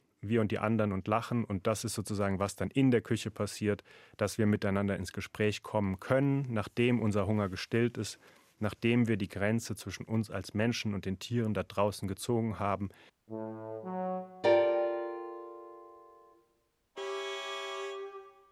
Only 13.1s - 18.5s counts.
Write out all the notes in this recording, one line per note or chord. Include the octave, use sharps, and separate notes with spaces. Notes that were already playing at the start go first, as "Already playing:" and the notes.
A2
F#3
F4 G4 A4 A#4 D5 G5
C#4 E4 G4 C#5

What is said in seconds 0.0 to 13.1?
wir und die anderen und lachen. Und das ist sozusagen, was dann in der Küche passiert, dass wir miteinander ins Gespräch kommen können, nachdem unser Hunger gestillt ist, nachdem wir die Grenze zwischen uns als Menschen und den Tieren da draußen gezogen haben,